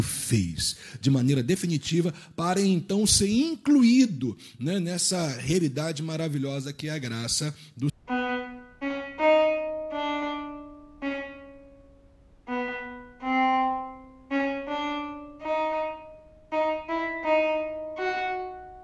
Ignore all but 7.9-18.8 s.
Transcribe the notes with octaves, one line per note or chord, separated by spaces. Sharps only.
B3
C#4
D#4
D4
C#4
B3
C4
C#4
D4
D#4
D#4
E4
D#4
F#4